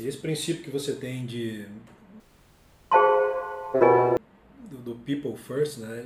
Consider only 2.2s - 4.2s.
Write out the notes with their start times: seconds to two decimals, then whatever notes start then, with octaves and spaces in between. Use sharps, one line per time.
2.91 G#4 C5 F5 A5 C6
3.74 C3
3.81 B2 F4 A#4 D#5 G#5